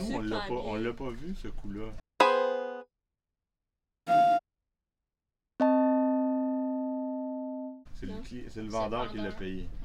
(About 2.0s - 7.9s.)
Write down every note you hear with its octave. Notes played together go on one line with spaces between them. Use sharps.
B3 G#4 C5 G5 B5
F5
C4 D#5 A5